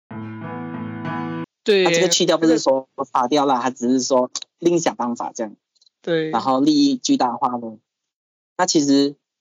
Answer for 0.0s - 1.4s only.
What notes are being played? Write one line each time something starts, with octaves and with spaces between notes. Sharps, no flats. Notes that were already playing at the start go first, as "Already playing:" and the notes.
A2
E3 B3
A2
E3 B3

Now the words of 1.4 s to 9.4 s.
对，他这个去掉不是说杀掉了，他只是说另想办法这样。对，然后利益巨大化呢。那其实，